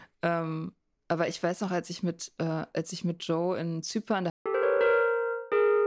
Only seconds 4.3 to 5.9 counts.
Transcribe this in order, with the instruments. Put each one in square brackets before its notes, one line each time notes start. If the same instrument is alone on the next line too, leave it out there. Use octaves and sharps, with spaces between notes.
[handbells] G4 A4
A#4 C5
B4 C#5
A#4 C5
G#4 A#4